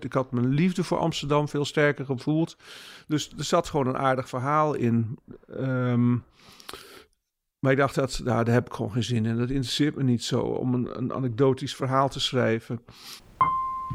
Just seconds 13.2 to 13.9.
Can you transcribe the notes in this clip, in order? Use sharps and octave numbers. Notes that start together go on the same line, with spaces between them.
C6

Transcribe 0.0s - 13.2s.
Ik had mijn liefde voor Amsterdam veel sterker gevoeld. Dus er zat gewoon een aardig verhaal in. Ehm, maar ik dacht, dat, nou, daar heb ik gewoon geen zin in. Dat interesseert me niet zo om een, een anekdotisch verhaal te schrijven.